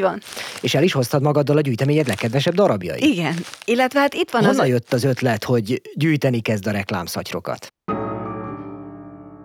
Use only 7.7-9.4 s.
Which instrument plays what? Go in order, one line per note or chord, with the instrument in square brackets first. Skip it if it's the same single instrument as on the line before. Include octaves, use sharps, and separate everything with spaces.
[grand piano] B1 A2 F#3 A3 C#4 D#6
D#6
D6
D3 G3 D6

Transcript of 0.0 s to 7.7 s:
van. És el is hoztad magaddal a gyűjteményed legkedvesebb darabjait. Igen. Illetve hát itt van Honnan az... jött az ötlet, hogy gyűjteni kezd a reklámszatyrokat?